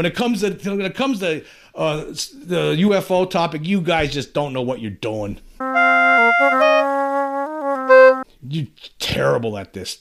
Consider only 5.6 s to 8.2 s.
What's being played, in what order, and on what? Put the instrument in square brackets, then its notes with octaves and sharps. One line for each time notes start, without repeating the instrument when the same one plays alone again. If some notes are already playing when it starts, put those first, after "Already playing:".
Already playing: [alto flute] C4
[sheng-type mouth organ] F5
[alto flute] A#3
C#4
C4
[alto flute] C#4 [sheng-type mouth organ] D#5
[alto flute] D#4
C#4
C4
[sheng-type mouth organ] C5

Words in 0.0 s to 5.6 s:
When it comes to when it comes to uh, the UFO topic, you guys just don't know what you're doing.